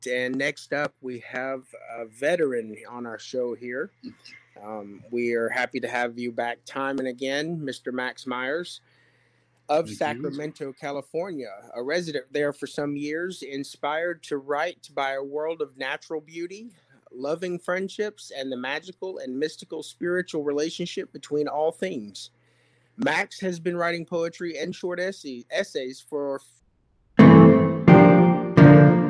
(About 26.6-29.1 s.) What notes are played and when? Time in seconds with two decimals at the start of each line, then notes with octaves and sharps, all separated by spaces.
27.19 G2 E3 A3 C4
27.88 F3 A#3 D4 G4
28.57 D3 F3 A#3 D4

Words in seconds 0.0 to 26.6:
And next up, we have a veteran on our show here. Um, we are happy to have you back time and again, Mr. Max Myers of Thank Sacramento, you. California, a resident there for some years, inspired to write by a world of natural beauty, loving friendships, and the magical and mystical spiritual relationship between all things. Max has been writing poetry and short essay, essays for